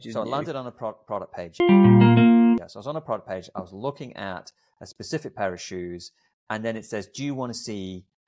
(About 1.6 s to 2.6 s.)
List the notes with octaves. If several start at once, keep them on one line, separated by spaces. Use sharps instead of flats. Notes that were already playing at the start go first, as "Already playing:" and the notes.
Already playing: F4
G3
A#2
A#3
A#3